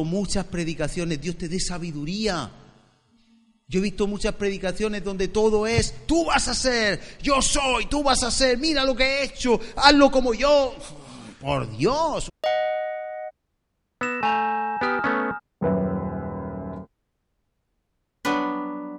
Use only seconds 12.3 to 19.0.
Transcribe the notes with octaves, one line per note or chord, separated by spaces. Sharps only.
D#5 F#5
B3 E6 A#6 E7
A3 G#5 A#5 G6
B3 G4 D#6 F6
A3 B3 C#4
D#1 F#2 B4 E5
F#3 G3 B3 D4 B4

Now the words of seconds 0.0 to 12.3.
muchas predicaciones, Dios te dé sabiduría. Yo he visto muchas predicaciones donde todo es, tú vas a ser, yo soy, tú vas a ser, mira lo que he hecho, hazlo como yo. Por Dios,